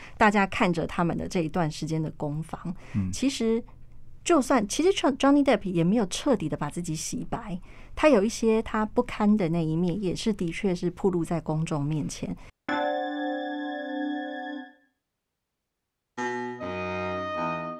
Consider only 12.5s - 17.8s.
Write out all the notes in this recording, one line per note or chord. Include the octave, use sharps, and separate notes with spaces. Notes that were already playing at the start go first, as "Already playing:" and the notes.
C4 D4 F#5 G#6 A6
B2
F#2 D#4 D#5
E2